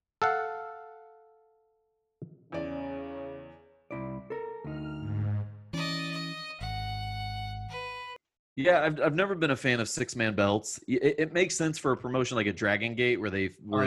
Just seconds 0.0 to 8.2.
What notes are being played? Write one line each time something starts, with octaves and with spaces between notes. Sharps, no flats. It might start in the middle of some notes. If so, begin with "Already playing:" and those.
A4 F5 F#5
E2 C#3 C#4 D5
C2 E4 D5
A4 A#4
D2 D#4 F6
G#2
E3 C#4 D5 D#5
D#5
G#1 F#5
B4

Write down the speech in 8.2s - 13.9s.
Yeah, I've, I've never been a fan of six man belts. It, it makes sense for a promotion like a Dragon Gate where they where Oh,